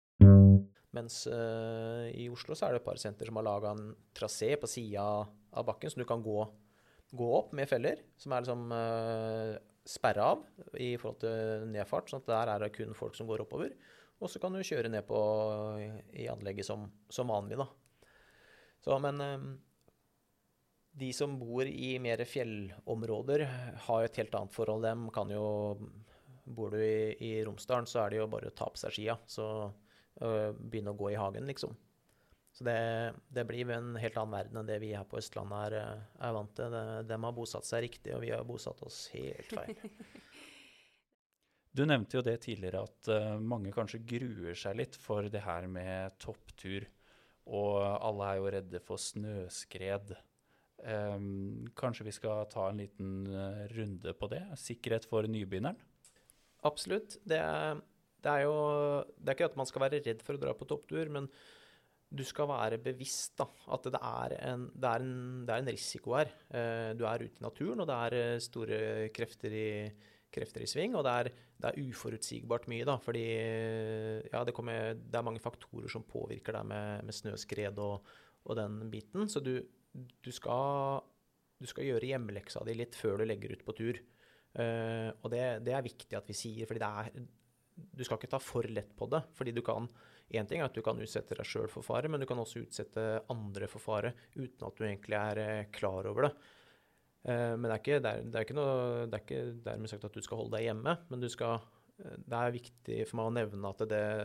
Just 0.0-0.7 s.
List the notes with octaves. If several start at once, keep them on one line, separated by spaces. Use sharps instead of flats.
G2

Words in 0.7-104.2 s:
Mens uh, i Oslo så er det et par senter som har laga en trasé på sida av bakken, som du kan gå, gå opp med feller, som er liksom uh, sperra av i forhold til nedfart. sånn at der er det kun folk som går oppover. Og så kan du kjøre ned på i anlegget som, som vanlig, da. Så, men eh, de som bor i mer fjellområder, har jo et helt annet forhold. Dem kan jo Bor du i, i Romsdalen, så er det jo bare å ta på seg skia. Så øh, begynne å gå i hagen, liksom. Så det, det blir en helt annen verden enn det vi her på Østlandet er, øh, er vant til. De, de, har bosatt seg riktig, og vi har bosatt oss helt feil. Du nevnte jo det tidligere at eh, mange kanskje gruer seg litt for det her med topptur. Og alle er jo redde for snøskred. Um, kanskje vi skal ta en liten eh, runde på det? Sikkerhet for nybegynneren? Absolutt. Det er, det er jo Det er ikke at man skal være redd for å dra på topptur, men du skal være bevisst da, at det er en, det er en, det er en risiko her. Eh, du er ute i naturen, og det er eh, store krefter i, krefter i sving. Og det er, det er uforutsigbart mye, da, fordi ja, det, kommer, det, er mange faktorer som påvirker deg med, med snøskred og, og, den biten. Så du, du, skal, du skal gjøre hjemmeleksa di litt før du legger ut på tur. Og det, er viktig at vi sier, fordi det er Du skal ikke ta for lett på det. fordi du kan Én ting er at du kan utsette deg sjøl for fare, men du kan også utsette andre for fare uten at du egentlig er eh, klar over det. Uh, men det er, ikke, det, er, det er ikke, noe, det er ikke dermed sagt at du skal holde deg hjemme, men skal det er viktig for meg å nevne at det,